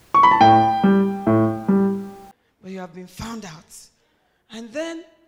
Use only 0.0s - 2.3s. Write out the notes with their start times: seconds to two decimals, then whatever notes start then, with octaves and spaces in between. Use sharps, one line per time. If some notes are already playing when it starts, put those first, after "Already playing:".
0.14 C#6
0.23 B5
0.31 A5
0.41 A2 G5
0.83 G3
1.27 A2
1.68 G3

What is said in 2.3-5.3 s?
but you have been found out. And then,